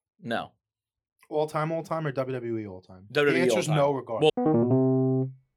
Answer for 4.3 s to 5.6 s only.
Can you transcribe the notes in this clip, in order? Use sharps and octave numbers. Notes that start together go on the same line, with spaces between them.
B3
D#3
A#2
B2
C3